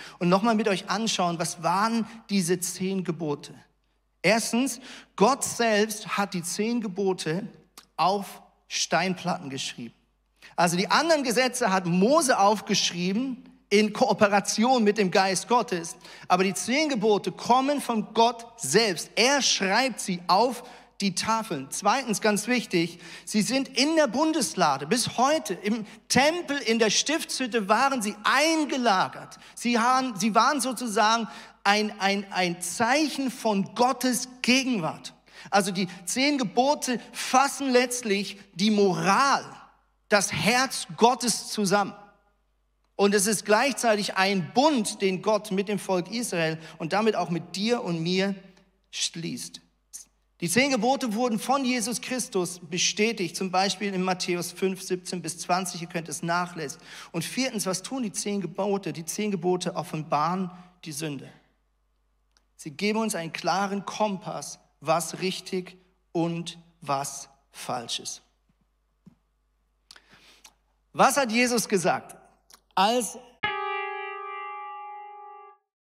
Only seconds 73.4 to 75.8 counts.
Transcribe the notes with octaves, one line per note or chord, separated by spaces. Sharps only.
G4 G#4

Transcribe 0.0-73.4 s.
und nochmal mit euch anschauen, was waren diese zehn Gebote. Erstens, Gott selbst hat die zehn Gebote auf Steinplatten geschrieben. Also die anderen Gesetze hat Mose aufgeschrieben, in Kooperation mit dem Geist Gottes. Aber die zehn Gebote kommen von Gott selbst. Er schreibt sie auf die Tafeln. Zweitens, ganz wichtig, sie sind in der Bundeslade. Bis heute im Tempel, in der Stiftshütte waren sie eingelagert. Sie, haben, sie waren sozusagen ein, ein, ein Zeichen von Gottes Gegenwart. Also die zehn Gebote fassen letztlich die Moral, das Herz Gottes zusammen. Und es ist gleichzeitig ein Bund, den Gott mit dem Volk Israel und damit auch mit dir und mir schließt. Die zehn Gebote wurden von Jesus Christus bestätigt, zum Beispiel in Matthäus 5, 17 bis 20, ihr könnt es nachlesen. Und viertens, was tun die zehn Gebote? Die zehn Gebote offenbaren die Sünde. Sie geben uns einen klaren Kompass, was richtig und was falsch ist. Was hat Jesus gesagt? Als